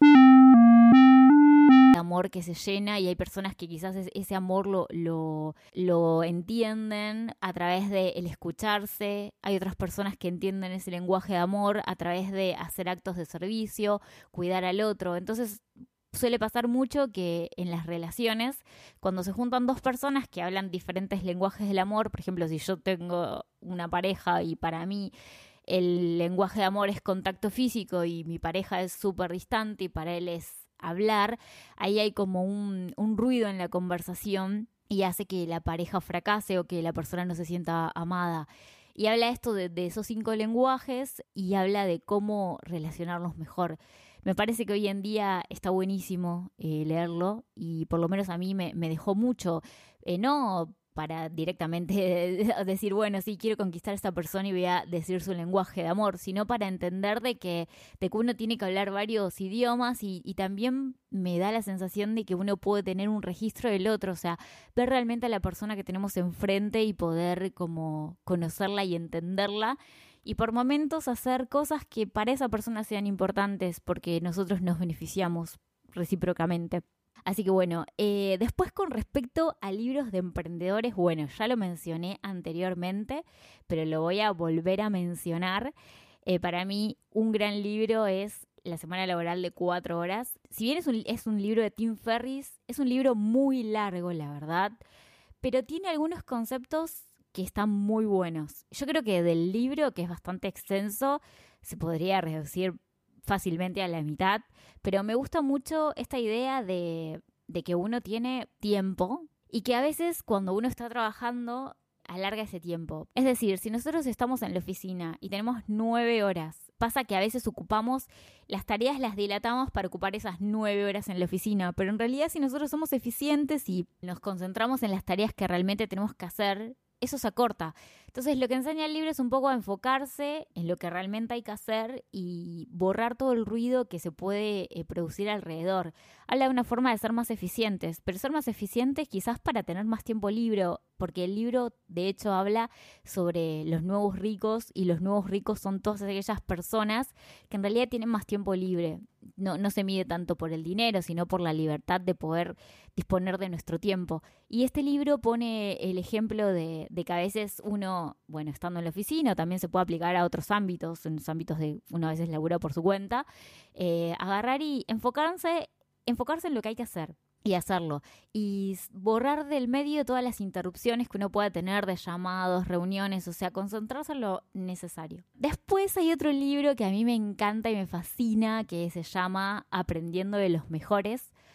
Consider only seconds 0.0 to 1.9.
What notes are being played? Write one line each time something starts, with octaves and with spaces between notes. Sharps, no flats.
D4
C4
A#3
C4
D4
C4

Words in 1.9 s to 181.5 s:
amor que se llena y hay personas que quizás ese amor lo, lo, lo entienden a través de el escucharse, hay otras personas que entienden ese lenguaje de amor a través de hacer actos de servicio, cuidar al otro, entonces suele pasar mucho que en las relaciones, cuando se juntan dos personas que hablan diferentes lenguajes del amor, por ejemplo, si yo tengo una pareja y para mí el lenguaje de amor es contacto físico y mi pareja es súper distante y para él es hablar, ahí hay como un, un ruido en la conversación y hace que la pareja fracase o que la persona no se sienta amada. Y habla esto de, esos cinco lenguajes y habla de cómo relacionarlos mejor. Me parece que hoy en día está buenísimo eh, leerlo y por lo menos a mí me, me dejó mucho. Eh, no para directamente decir, bueno, sí, quiero conquistar a esta persona y voy a decir su lenguaje de amor, sino para entender de que, de que uno tiene que hablar varios idiomas y, y también me da la sensación de que uno puede tener un registro del otro, o sea, ver realmente a la persona que tenemos enfrente y poder como conocerla y entenderla y por momentos hacer cosas que para esa persona sean importantes porque nosotros nos beneficiamos recíprocamente. Así que bueno, eh, después con respecto a libros de emprendedores, bueno, ya lo mencioné anteriormente, pero lo voy a volver a mencionar. Eh, para mí un gran libro es La Semana Laboral de Cuatro Horas. Si bien es un, es un libro de Tim Ferris, es un libro muy largo, la verdad, pero tiene algunos conceptos que están muy buenos. Yo creo que del libro, que es bastante extenso, se podría reducir fácilmente a la mitad, pero me gusta mucho esta idea de, de que uno tiene tiempo y que a veces cuando uno está trabajando alarga ese tiempo. Es decir, si nosotros estamos en la oficina y tenemos nueve horas, pasa que a veces ocupamos las tareas, las dilatamos para ocupar esas nueve horas en la oficina, pero en realidad si nosotros somos eficientes y nos concentramos en las tareas que realmente tenemos que hacer, eso se acorta. Entonces lo que enseña el libro es un poco a enfocarse en lo que realmente hay que hacer y borrar todo el ruido que se puede eh, producir alrededor. Habla de una forma de ser más eficientes, pero ser más eficientes quizás para tener más tiempo libre porque el libro de hecho habla sobre los nuevos ricos y los nuevos ricos son todas aquellas personas que en realidad tienen más tiempo libre. No, no se mide tanto por el dinero, sino por la libertad de poder disponer de nuestro tiempo. Y este libro pone el ejemplo de, que a veces uno, bueno, estando en la oficina, también se puede aplicar a otros ámbitos, en los ámbitos de uno a veces labura por su cuenta, eh, agarrar y enfocarse, enfocarse en lo que hay que hacer y hacerlo. Y borrar del medio todas las interrupciones que uno pueda tener de llamados, reuniones, o sea, concentrarse en lo necesario. Después hay otro libro que a mí me encanta y me fascina, que se llama Aprendiendo de los Mejores